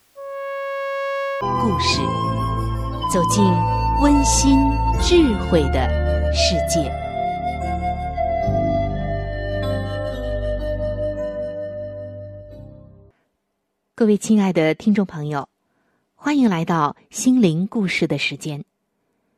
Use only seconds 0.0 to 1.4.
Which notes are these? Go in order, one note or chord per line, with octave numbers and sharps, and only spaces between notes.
C#5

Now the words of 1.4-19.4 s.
故事，走进温馨智慧的世界。各位亲爱的听众朋友，欢迎来到心灵故事的时间。